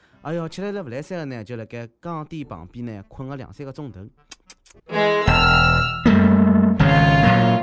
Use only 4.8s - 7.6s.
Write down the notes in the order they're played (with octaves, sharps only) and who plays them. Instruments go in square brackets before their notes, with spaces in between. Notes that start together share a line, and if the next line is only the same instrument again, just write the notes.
[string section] E3 G#3
[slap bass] E1 [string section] E6 F6
[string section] F#2 [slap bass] G3 A3 A#3
[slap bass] G#1 C#3 G#3 [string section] F4 C#5
[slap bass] A#2 F#3 A#3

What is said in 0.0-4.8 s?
哎哟，吃来了勿来三个呢，就辣盖岗点旁边呢困个两三个钟头，